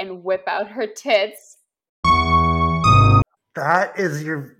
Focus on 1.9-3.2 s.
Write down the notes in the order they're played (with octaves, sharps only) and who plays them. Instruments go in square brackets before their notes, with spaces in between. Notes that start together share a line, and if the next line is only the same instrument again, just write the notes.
[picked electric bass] E2 [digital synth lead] C#6
[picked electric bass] G#1 G#2 C3 [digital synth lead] D#6